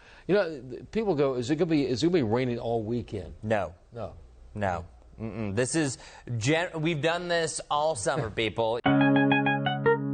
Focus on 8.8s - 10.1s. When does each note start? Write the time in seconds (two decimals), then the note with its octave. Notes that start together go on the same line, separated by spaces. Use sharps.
8.86 C#3 G#3 C#4 F#5
9.01 G#5
9.16 G#5
9.32 G#5
9.46 G#5
9.66 F#5
9.86 A#4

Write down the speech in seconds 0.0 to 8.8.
You know, people go, is it gonna be? Is it gonna be raining all weekend? No, No. no. Mm-mm. This is gen- we've done this all summer, people.